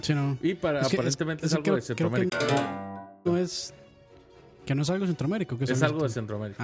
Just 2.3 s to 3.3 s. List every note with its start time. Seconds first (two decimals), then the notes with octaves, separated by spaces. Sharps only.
2.32 E2
2.40 D3
2.48 C#3
2.57 G2